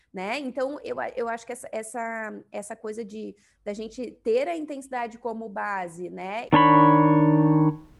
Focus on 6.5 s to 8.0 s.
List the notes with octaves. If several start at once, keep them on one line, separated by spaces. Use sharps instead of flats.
D#3 D4 C#5 B5